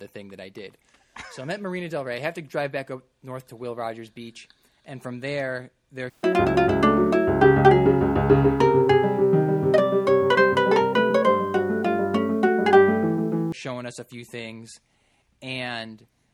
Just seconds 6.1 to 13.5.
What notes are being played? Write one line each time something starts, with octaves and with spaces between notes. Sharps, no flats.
F#3 E4
C#2 F4
E4
F#3 F4
C#2 E4
A3 D4
F#3
F#3 E4
C#2
C#3 G4
C#2
G4
F#3 G#4
C#3
C#2
C#2
C#3
C#3
C3 A#4
C3
C3 G#4
G3
C3
D#3
G3
C3
D#5
G3 D5
G3
C3 C#5
C3
B4
G3 C5
C3 B4
G3
A4
C3 A#4
A3 B4
A3 C#5
G2 C5
G2
G2 F#4
A3
G2 F4
G2
A3 C#4
A3
A3 F#4
G2
G#4
G2 G4
A3
E3
A3
E3